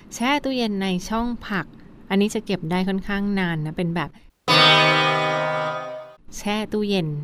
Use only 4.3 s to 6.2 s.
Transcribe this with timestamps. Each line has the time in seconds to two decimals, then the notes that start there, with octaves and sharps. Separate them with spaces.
4.48 C3 D#3 B3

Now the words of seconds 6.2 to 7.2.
แช่ตู้เย็น